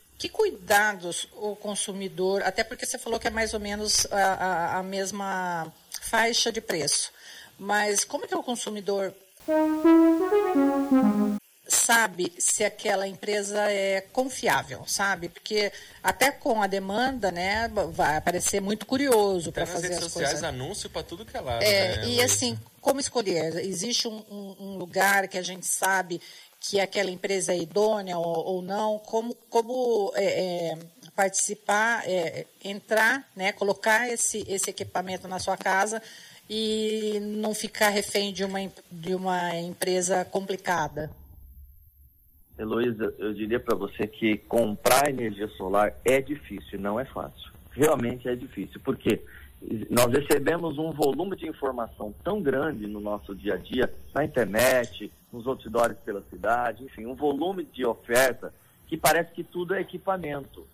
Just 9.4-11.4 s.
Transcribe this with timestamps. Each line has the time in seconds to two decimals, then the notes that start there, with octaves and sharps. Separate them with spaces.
9.48 D#4
9.84 E4
10.20 F#4
10.31 G#4
10.43 F#4
10.55 C#4
10.91 C4
11.02 G#3
11.14 G#3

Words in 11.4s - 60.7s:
sabe se aquela empresa é confiável, sabe? Porque até com a demanda, né, vai aparecer muito curioso para fazer as sociais, coisas. anúncio para tudo que é lado. É, né, e assim, como escolher? Existe um, um, um, lugar que a gente sabe que aquela empresa é idônea ou, ou não? Como, como é, é, participar, é, entrar, né, colocar esse, esse equipamento na sua casa e não ficar refém de uma, de uma empresa complicada? Heloísa, eu diria para você que comprar energia solar é difícil, não é fácil. Realmente é difícil, porque nós recebemos um volume de informação tão grande no nosso dia a dia, na internet, nos outdoors pela cidade, enfim, um volume de oferta que parece que tudo é equipamento.